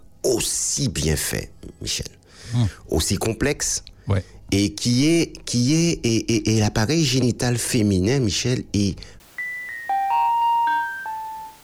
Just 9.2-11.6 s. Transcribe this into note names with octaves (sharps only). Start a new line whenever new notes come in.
B6
A#6
G5
A#5
A#5
G6
A5